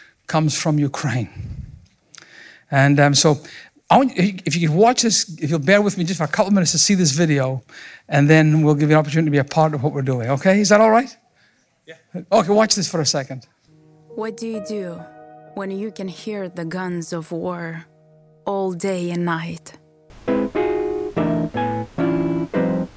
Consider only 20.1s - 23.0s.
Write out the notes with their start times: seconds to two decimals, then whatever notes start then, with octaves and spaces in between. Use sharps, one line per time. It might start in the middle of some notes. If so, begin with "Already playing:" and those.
20.28 G#3 C4 E4 B4
20.55 D#4 F4 F#4 G#4
21.16 E3 A3 D4 D#4 A#4 E5
21.54 A2 B3 G#5
21.98 E3 C#4 D4 E4 F4
22.54 F3 G3 C4 D#4 B4 C5